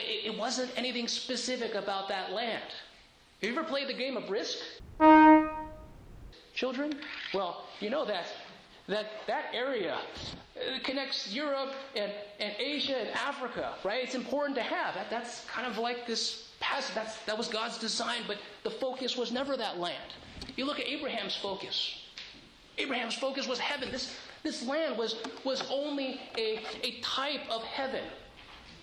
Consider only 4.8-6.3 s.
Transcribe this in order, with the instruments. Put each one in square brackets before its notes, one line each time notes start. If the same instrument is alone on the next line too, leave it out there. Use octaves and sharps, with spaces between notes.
[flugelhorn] D#4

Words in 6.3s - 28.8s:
children? Well, you know that that, that area uh, connects Europe and, and Asia and Africa, right? It's important to have. That, that's kind of like this past, that's, that was God's design, but the focus was never that land. You look at Abraham's focus. Abraham's focus was heaven. This, this land was, was only a, a type of heaven.